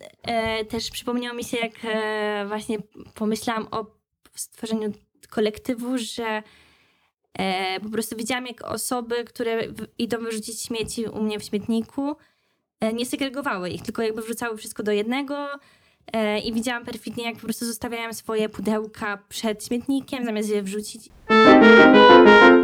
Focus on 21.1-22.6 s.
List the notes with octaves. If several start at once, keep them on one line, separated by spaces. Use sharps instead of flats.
A3 A4
C4 D#4 G4
A3 A#4
C4 D#4 G4
G#3 B4
C4 F4 A4
G#3 A#4
C4 F4 A4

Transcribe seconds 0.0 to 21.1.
e, też przypomniało mi się, jak e, właśnie pomyślałam o stworzeniu kolektywu, że E, po prostu widziałam, jak osoby, które idą wyrzucić śmieci u mnie w śmietniku, e, nie segregowały ich, tylko jakby wrzucały wszystko do jednego. E, I widziałam perfidnie, jak po prostu zostawiają swoje pudełka przed śmietnikiem, zamiast je wrzucić